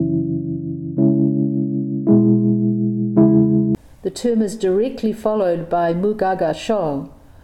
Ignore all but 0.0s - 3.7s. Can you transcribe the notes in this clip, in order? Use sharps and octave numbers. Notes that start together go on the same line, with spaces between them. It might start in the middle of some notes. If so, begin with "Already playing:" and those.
Already playing: F#2 C#3 E3 C#4 E4
C#3 G#3 C#4 E4
B2 G#3 E4
E2 C#3 G#3 E4